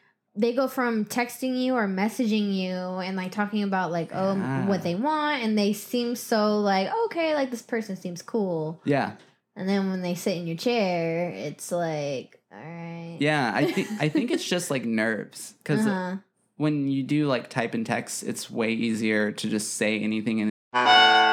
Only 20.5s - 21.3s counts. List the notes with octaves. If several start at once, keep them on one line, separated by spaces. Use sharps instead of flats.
B2
A2 F#5